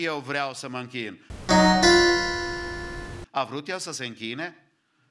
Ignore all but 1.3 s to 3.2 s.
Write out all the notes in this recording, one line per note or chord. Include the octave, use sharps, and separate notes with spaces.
F#3 D#4
F4 B4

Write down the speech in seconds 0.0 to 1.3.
eu vreau să mă închin.